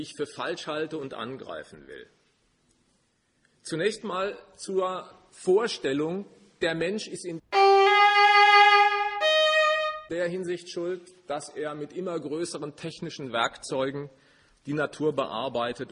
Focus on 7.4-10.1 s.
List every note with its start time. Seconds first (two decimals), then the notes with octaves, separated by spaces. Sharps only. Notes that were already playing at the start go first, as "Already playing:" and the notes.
7.53 G4
7.87 G#4
9.21 D#5